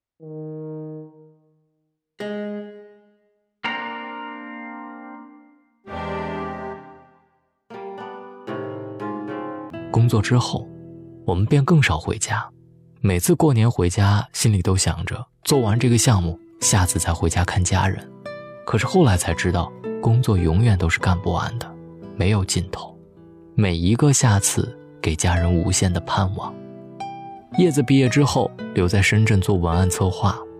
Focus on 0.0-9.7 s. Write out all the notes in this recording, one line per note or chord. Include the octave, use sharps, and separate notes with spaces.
D#3
G#3
A#3 C4 D4 A#4 A#5
E2 C3 G#3 D4 G4
G3 A#3
B3 D4
A2 C3 D#3
G#2 F4
C#3 F3 C4